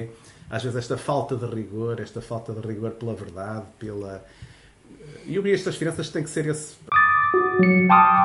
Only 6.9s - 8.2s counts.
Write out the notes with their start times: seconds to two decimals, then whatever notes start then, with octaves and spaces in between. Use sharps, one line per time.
6.92 D6 D#6 A6
7.34 F#4
7.59 F#3 C#7
7.90 G5 A5 C6 D6 D#6 F6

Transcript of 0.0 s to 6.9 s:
é, às vezes, esta falta de rigor, esta falta de rigor pela verdade, pela e o Ministro das Finanças tem que ser esse,